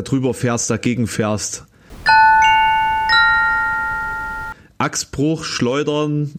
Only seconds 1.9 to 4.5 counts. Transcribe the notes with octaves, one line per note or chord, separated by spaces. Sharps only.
A5 F#6 A6
C#7 F7
F6 A#6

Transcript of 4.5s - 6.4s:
Achsbruch, Schleudern